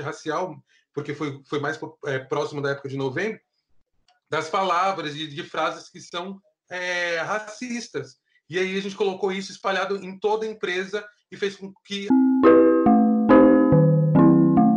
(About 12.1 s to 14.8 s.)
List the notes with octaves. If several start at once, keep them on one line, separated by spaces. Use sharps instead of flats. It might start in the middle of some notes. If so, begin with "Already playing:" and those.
Already playing: C4
E4 G4 B4
A3
C4 D#4 G4 C5
D#3
F#3 C4 E4
A3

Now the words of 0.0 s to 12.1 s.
racial, porque foi, foi mais é, próximo da época de novembro, das palavras e de, de frases que são é, racistas. E aí a gente colocou isso espalhado em toda a empresa e fez com que